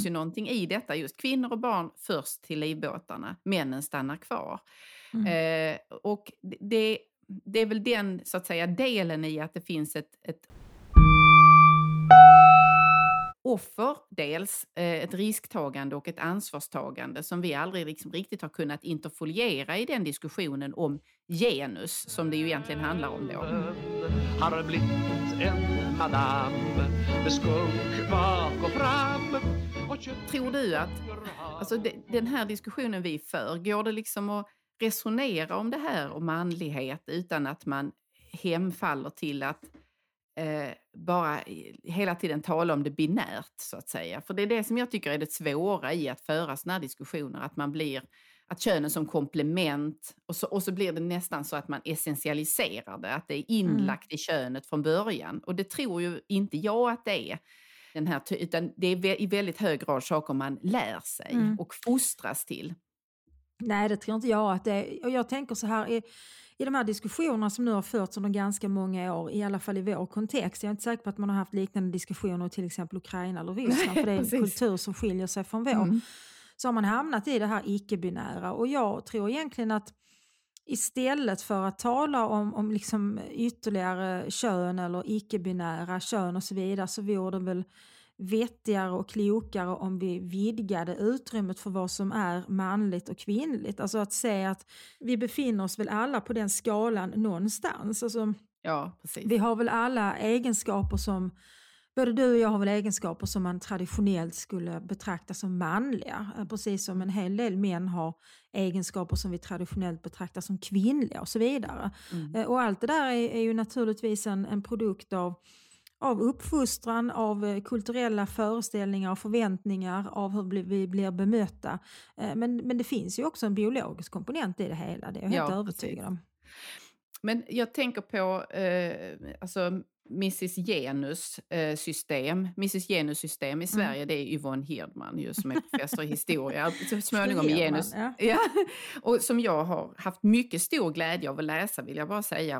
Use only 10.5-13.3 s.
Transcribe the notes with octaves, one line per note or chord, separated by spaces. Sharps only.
D#3 D6
F#5 E6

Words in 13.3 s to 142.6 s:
offer, dels eh, ett risktagande och ett ansvarstagande som vi aldrig liksom riktigt har kunnat interfoliera i den diskussionen om genus som det ju egentligen handlar om då. Har blivit en madam med skunk bak och fram Tror du att alltså, den här diskussionen vi för, går det liksom att resonera om det här om manlighet utan att man hemfaller till att eh, bara hela tiden tala om det binärt, så att säga. För det är det som jag tycker är det svåra i att föra sådana här diskussioner, att man blir att könen som komplement och så, och så blir det nästan så att man essentialiserar det, att det är inlagt mm. i könet från början. Och det tror ju inte jag att det är. Den här, utan det är i väldigt hög grad saker man lär sig mm. och fostras till. Nej, det tror inte jag att det är. Och jag tänker så här, i de här diskussionerna som nu har förts under ganska många år, i alla fall i vår kontext, jag är inte säker på att man har haft liknande diskussioner i till exempel Ukraina eller Ryssland, för det är en kultur som skiljer sig från vår. Mm. Så har man hamnat i det här icke-binära och jag tror egentligen att istället för att tala om, om liksom ytterligare kön eller icke-binära kön och så vidare så vore det väl vettigare och klokare om vi vidgade utrymmet för vad som är manligt och kvinnligt. Alltså att se att vi befinner oss väl alla på den skalan någonstans. Alltså, ja, precis. Vi har väl alla egenskaper som Både du och jag har väl egenskaper som man traditionellt skulle betrakta som manliga. Eh, precis som en hel del män har egenskaper som vi traditionellt betraktar som kvinnliga och så vidare. Mm. Eh, och allt det där är, är ju naturligtvis en, en produkt av av uppfostran, av eh, kulturella föreställningar och förväntningar, av hur vi blir bemötta. Men, men det finns ju också en biologisk komponent i det hela, det är jag helt ja, övertygad om. Men jag tänker på, eh, alltså Mrs Genus eh, system, Mrs Genus system i mm. Sverige, mm. det är Yvonne Hirdman ju, som är professor i historia, så småningom i genus. Ja. ja. och som jag har haft mycket stor glädje av att läsa vill jag bara säga